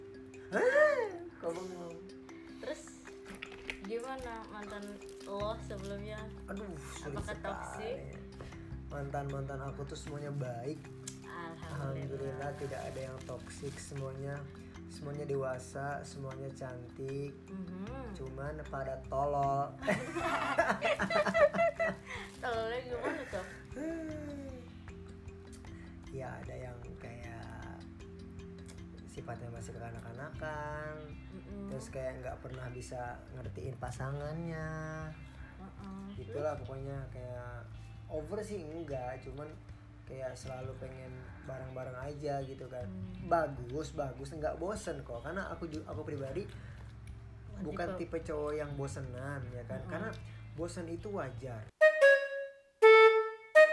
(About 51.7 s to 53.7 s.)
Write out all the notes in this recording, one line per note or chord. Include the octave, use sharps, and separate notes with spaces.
D#5
C#5
A4
D#5